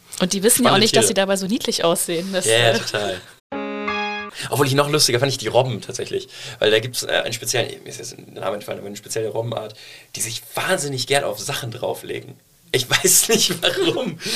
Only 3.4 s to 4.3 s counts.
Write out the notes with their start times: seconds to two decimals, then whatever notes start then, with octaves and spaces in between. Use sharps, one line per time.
3.52 G#3 C#4
3.88 G#5 D6 C7 D#7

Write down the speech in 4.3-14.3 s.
Obwohl ich noch lustiger fand ich die Robben tatsächlich. Weil da gibt es äh, einen speziellen, mir ist jetzt ein Name entfallen, aber eine spezielle Robbenart, die sich wahnsinnig gern auf Sachen drauflegen. Ich weiß nicht warum,